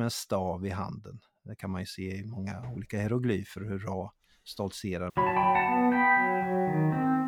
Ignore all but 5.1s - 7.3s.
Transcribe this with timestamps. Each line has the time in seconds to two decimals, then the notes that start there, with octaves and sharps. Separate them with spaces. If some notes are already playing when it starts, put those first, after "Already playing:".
5.17 F#3 B5
5.27 A5
5.36 G5 B5
5.43 F#3
5.55 F#5 A5
5.68 B3
5.92 B3 G5 B5
6.16 F#3
6.42 F#3
6.67 D#3
6.92 C4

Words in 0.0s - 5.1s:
med en stav i handen. Det kan man ju se i många olika hieroglyfer hur Ra stoltserar